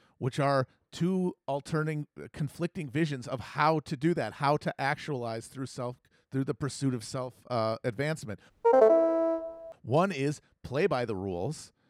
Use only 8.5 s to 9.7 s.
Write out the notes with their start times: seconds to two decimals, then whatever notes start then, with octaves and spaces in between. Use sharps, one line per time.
8.65 A#4
8.73 C4
8.81 A3
8.89 E4